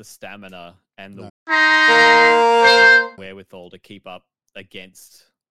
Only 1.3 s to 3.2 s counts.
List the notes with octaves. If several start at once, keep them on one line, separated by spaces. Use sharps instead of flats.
D#4 A#5 C6
A#3
C5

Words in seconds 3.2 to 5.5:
wherewithal to keep up against